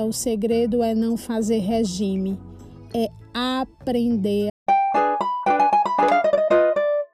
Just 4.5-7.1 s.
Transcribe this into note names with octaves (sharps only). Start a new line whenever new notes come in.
G5
D4 G#4 B4 G#5
B5
D4 G#4 B4 G5
G#5
G#5
B5
D4 G#4 B4 G#5
F5
D#5
D5
D#5
F4 B4 D#5
D5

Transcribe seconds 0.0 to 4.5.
o segredo é não fazer regime, é aprender